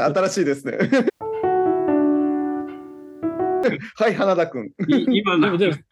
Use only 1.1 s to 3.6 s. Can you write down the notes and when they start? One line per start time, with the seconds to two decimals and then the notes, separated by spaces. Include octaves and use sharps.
1.21 A4
1.43 F#4
1.66 E4
1.88 D4
3.23 E4
3.39 F#4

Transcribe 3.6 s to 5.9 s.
はい、花田くん。い今のでもでも